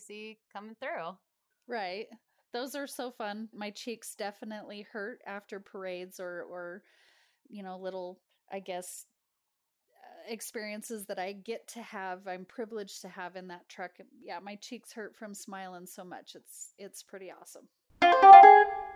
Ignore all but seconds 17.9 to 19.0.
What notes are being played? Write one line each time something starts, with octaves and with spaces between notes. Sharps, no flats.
F4
C5
G4
F4
G#4